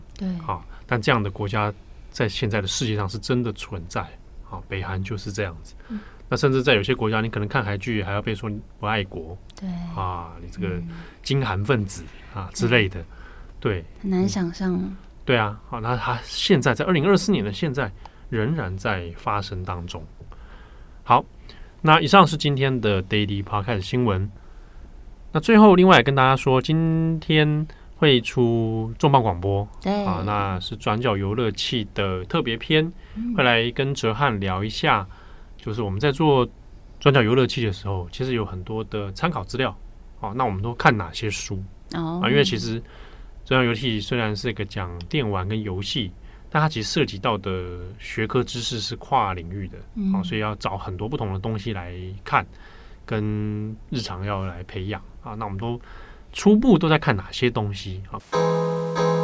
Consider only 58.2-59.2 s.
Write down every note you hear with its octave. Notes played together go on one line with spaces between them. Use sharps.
E3 G#3 C4 D#4
E3 G#3 C4 D#4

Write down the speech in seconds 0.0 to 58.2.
对，好，但这样的国家在现在的世界上是真的存在。好，北韩就是这样子。嗯、那甚至在有些国家，你可能看韩剧还要被说不爱国。对啊，你这个金韩分子啊之类的。对，很难想象、嗯。对啊，好，那他现在在二零二四年的现在仍然在发生当中。好，那以上是今天的 Daily Podcast 新闻。那最后，另外跟大家说，今天会出重磅广播，对啊，那是转角游乐器的特别篇，会来跟哲翰聊一下，就是我们在做转角游乐器的时候，其实有很多的参考资料。好，那我们都看哪些书啊？因为其实转角游乐器虽然是一个讲电玩跟游戏。但它其实涉及到的学科知识是跨领域的，好、嗯，所以要找很多不同的东西来看，跟日常要来培养啊。那我们都初步都在看哪些东西啊？